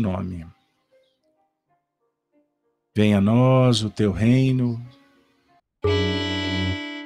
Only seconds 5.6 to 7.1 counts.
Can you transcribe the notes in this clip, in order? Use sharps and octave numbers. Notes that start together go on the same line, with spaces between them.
F#2 D4 E4 G#4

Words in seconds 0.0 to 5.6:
nome. Venha a nós o teu reino.